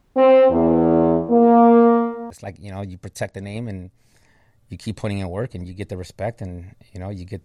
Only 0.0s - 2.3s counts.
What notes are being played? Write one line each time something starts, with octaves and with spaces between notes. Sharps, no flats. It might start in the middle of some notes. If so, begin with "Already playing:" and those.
C4
E2
A#3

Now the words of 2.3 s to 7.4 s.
It's like you know, you protect the name, and you keep putting in work, and you get the respect, and you know, you get